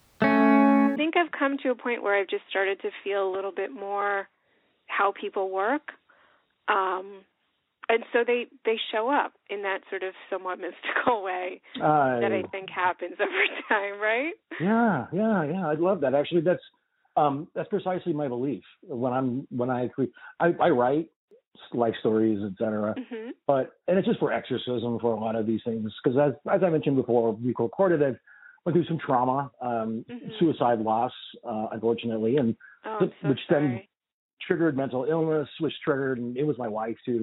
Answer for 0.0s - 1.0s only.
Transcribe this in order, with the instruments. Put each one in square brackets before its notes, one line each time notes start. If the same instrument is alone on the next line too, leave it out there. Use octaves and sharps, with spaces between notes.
[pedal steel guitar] A3 C#4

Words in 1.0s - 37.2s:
think I've come to a point where I've just started to feel a little bit more how people work. Um, and so they they show up in that sort of somewhat mystical way I, that I think happens over time, right? Yeah, yeah, yeah. I love that. Actually, that's um, that's precisely my belief. When I'm when I I, I write life stories, etc. hmm But and it's just for exorcism for a lot of these things because as as I mentioned before, we recorded it. Went through some trauma, um, Mhm. suicide loss, uh, unfortunately, and Oh, Which I'm so then- triggered mental illness, which triggered, and it was my wife too.